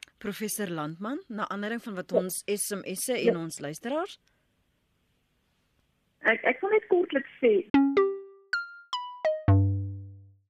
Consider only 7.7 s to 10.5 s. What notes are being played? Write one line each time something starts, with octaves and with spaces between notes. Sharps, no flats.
C#4
G4
F6
B5
D#5
G2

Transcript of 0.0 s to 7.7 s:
Professor Landman, na aanleiding van wat ons SMS'e en ons luisteraars Ek ek wil net kortliks sê